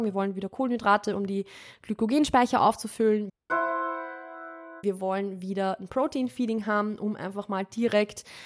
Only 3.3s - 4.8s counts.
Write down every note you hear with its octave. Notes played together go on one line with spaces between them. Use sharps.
E4 C5 F#5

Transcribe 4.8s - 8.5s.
Wir wollen wieder ein Protein-Feeding haben, um einfach mal direkt